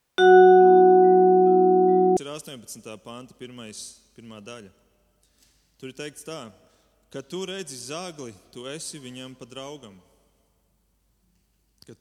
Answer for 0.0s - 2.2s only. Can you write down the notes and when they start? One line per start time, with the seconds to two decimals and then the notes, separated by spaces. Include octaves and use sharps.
0.18 F#3 F#4 F#5
0.61 B3 E4
1.04 F#3
1.46 B3 E4
1.88 F#3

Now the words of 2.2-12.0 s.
ir 18. panta pirmais, pirmā daļa. Tur ir teikts tā, ka tu redzi zagli, tu esi viņam pa draugam. Kad